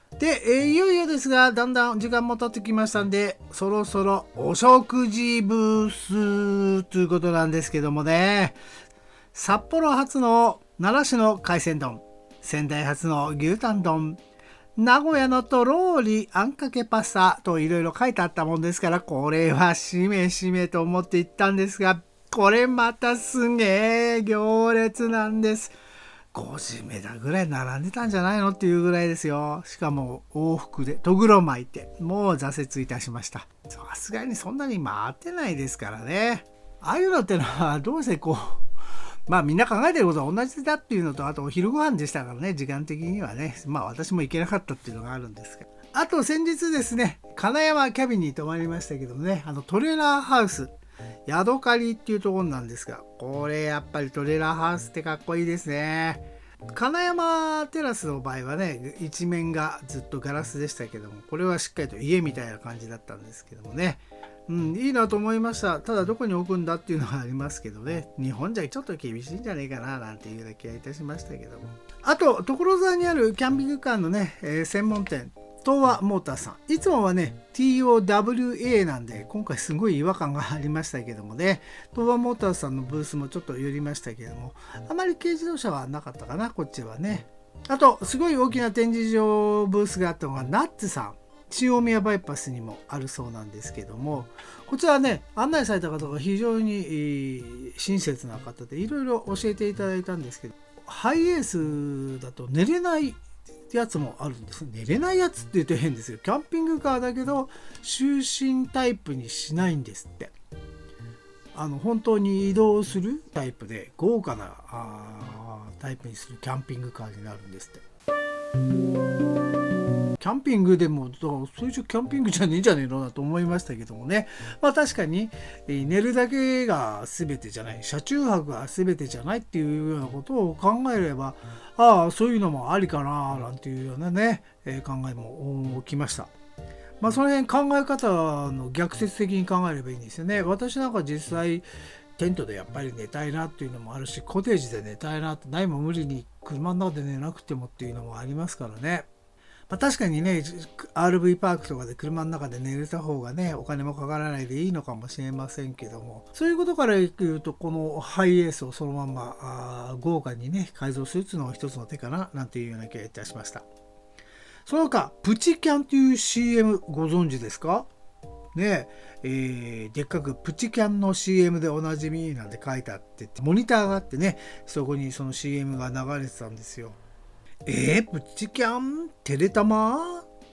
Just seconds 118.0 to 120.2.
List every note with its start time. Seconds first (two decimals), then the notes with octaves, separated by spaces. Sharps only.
118.08 D5
118.54 C3
118.70 F#3
118.95 C5
119.20 D4
119.36 D5
119.54 D5
119.71 F#3
119.87 B2